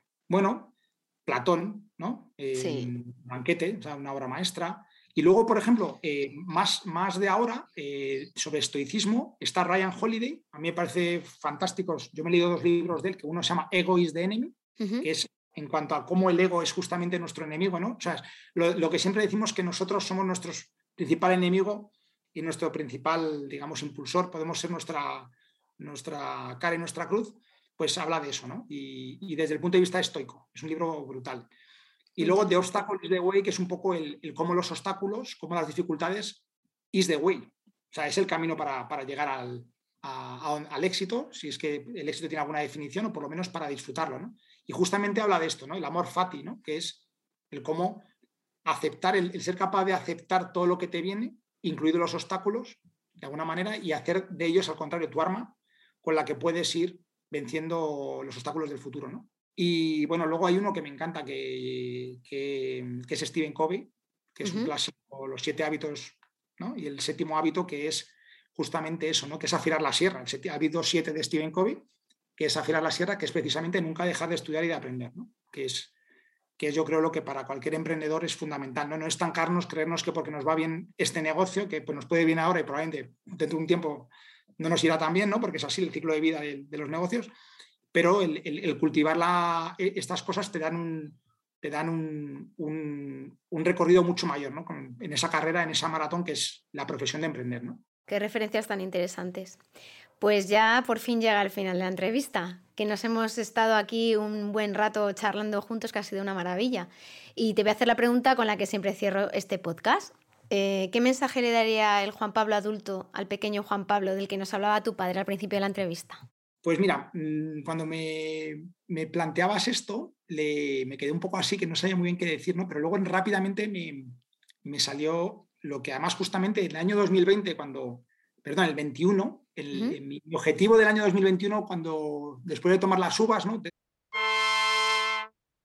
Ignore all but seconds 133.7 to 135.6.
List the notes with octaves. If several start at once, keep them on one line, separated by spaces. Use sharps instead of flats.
A3 A4 C6